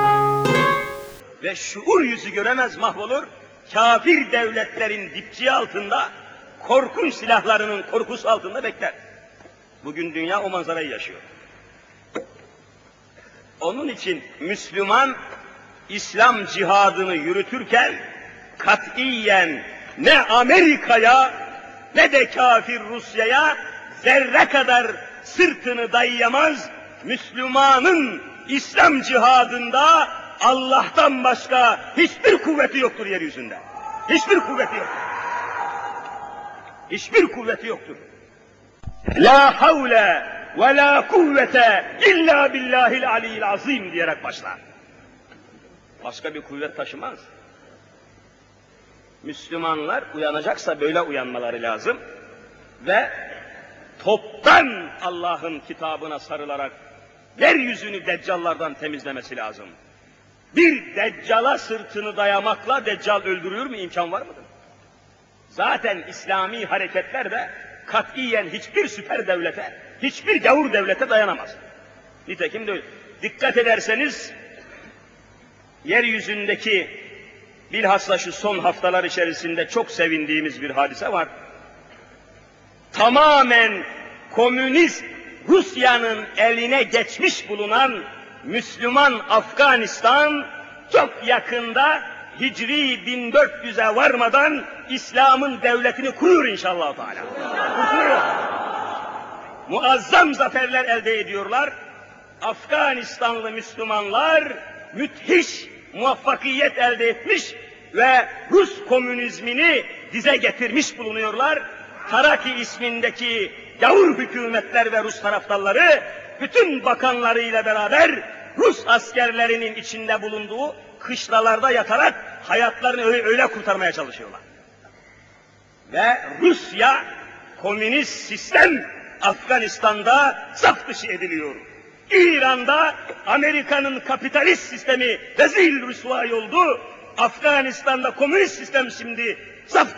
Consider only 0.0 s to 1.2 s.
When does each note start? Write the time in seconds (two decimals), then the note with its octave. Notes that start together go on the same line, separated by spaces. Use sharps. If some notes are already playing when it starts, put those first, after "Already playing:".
Already playing: C#3 G#4
0.45 C5
0.55 C#5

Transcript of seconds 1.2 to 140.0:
ve şuur yüzü göremez mahvolur. Kafir devletlerin dipçiği altında, korkunç silahlarının korkusu altında bekler. Bugün dünya o manzarayı yaşıyor. Onun için Müslüman İslam cihadını yürütürken katiyen ne Amerika'ya ne de kafir Rusya'ya zerre kadar sırtını dayayamaz. Müslümanın İslam cihadında Allah'tan başka hiçbir kuvveti yoktur yeryüzünde. Hiçbir kuvveti yoktur. Hiçbir kuvveti yoktur. La havle ve la kuvvete illa billahil aliyyil azim diyerek başlar. Başka bir kuvvet taşımaz. Müslümanlar uyanacaksa böyle uyanmaları lazım ve toptan Allah'ın kitabına sarılarak yeryüzünü deccallardan temizlemesi lazım. Bir deccala sırtını dayamakla deccal öldürüyor mu imkan var mıdır? Zaten İslami hareketler de katiyen hiçbir süper devlete, hiçbir gavur devlete dayanamaz. Nitekim de. Dikkat ederseniz yeryüzündeki bilhassa şu son haftalar içerisinde çok sevindiğimiz bir hadise var. Tamamen komünist Rusya'nın eline geçmiş bulunan Müslüman Afganistan çok yakında Hicri 1400'e varmadan İslam'ın devletini kurur inşallah Teala. Muazzam zaferler elde ediyorlar. Afganistanlı Müslümanlar müthiş muvaffakiyet elde etmiş ve Rus komünizmini dize getirmiş bulunuyorlar. Taraki ismindeki gavur hükümetler ve Rus taraftarları bütün bakanlarıyla beraber Rus askerlerinin içinde bulunduğu kışlalarda yatarak hayatlarını öyle, öyle kurtarmaya çalışıyorlar. Ve Rusya komünist sistem Afganistan'da saf dışı ediliyor. İran'da Amerika'nın kapitalist sistemi rezil rüsvay oldu. Afganistan'da komünist sistem şimdi saf